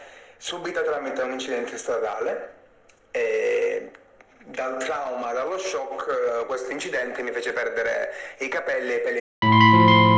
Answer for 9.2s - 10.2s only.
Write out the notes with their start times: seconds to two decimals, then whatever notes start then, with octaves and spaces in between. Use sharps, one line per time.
9.42 A2 B5
9.52 C6
9.61 B5
9.73 F3
9.88 C6